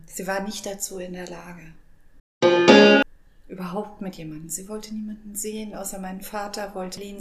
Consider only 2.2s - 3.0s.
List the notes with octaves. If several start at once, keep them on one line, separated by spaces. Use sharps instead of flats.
F3
G#3 C#4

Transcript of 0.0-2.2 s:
Sie war nicht dazu in der Lage.